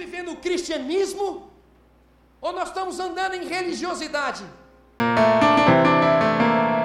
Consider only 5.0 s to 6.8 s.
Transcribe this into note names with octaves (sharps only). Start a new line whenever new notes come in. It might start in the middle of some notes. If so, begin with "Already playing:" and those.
Already playing: A#2 A#3
A3
D4
D4
C3 E3 C4
D4
E4
A3
A#3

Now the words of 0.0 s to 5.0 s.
vivendo o cristianismo ou nós estamos andando em religiosidade?